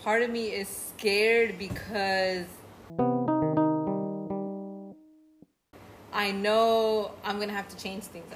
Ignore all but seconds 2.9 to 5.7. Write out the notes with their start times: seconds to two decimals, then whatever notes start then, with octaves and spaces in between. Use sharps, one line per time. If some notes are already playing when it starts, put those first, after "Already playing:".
Already playing: E3
2.99 C3 B3
3.28 D#4
3.42 D#3
3.57 D#4
3.87 G3
4.30 G3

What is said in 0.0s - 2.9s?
Part of me is scared because